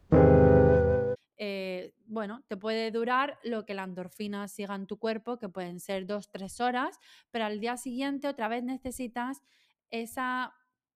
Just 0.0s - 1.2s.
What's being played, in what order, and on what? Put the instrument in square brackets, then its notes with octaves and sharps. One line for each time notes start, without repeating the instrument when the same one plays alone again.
[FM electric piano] E2 [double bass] G#2 C3 [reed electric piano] D#3 C4 G#4 [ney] B4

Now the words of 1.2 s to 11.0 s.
eh, bueno, te puede durar lo que la endorfina siga en tu cuerpo, que pueden ser dos, tres horas, pero al día siguiente otra vez necesitas esa